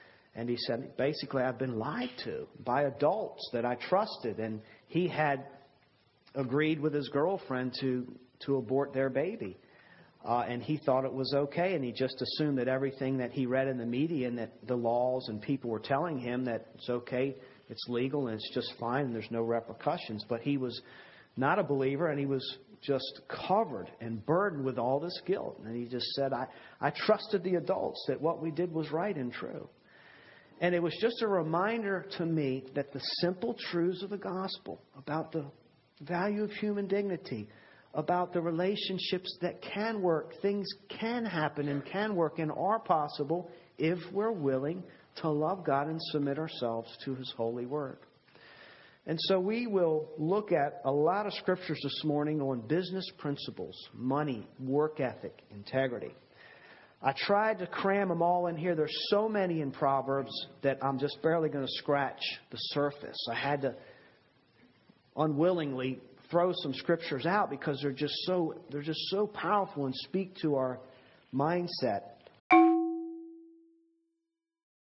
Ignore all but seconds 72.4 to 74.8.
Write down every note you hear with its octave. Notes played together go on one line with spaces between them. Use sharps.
E4 F#5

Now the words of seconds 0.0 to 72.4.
and he said basically I've been lied to by adults that I trusted and he had agreed with his girlfriend to to abort their baby. Uh, and he thought it was okay, and he just assumed that everything that he read in the media and that the laws and people were telling him that it's okay, it's legal, and it's just fine, and there's no repercussions. But he was not a believer, and he was just covered and burdened with all this guilt. And he just said, I, I trusted the adults that what we did was right and true. And it was just a reminder to me that the simple truths of the gospel about the value of human dignity, about the relationships that can work, things can happen and can work and are possible if we're willing to love God and submit ourselves to His holy word. And so we will look at a lot of scriptures this morning on business principles, money, work ethic, integrity. I tried to cram them all in here. There's so many in Proverbs that I'm just barely going to scratch the surface. I had to unwillingly throw some scriptures out because they're just so they're just so powerful and speak to our mindset